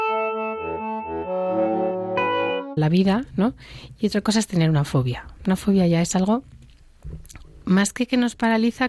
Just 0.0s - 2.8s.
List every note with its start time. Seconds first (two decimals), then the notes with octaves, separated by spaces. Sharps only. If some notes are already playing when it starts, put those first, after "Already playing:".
Already playing: A4
0.09 A3
0.32 A3
0.55 E2
0.78 A3
1.01 E2
1.24 F#3
1.48 A2
1.70 F#3
1.94 A2
2.17 C#4 B4
2.39 F#3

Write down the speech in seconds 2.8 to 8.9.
la vida, ¿no? Y otra cosa es tener una fobia. Una fobia ya es algo más que que nos paraliza,